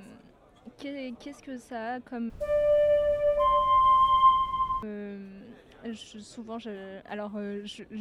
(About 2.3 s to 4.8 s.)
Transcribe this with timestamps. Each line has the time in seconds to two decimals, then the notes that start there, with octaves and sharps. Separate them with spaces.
2.41 D5
3.39 C6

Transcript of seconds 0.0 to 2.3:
qu'est-ce que ça a comme...